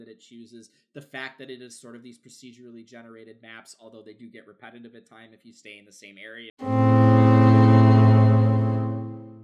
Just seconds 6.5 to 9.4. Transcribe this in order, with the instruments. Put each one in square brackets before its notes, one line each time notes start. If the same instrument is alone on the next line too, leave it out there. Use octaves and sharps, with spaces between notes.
[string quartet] A2 C#3 C4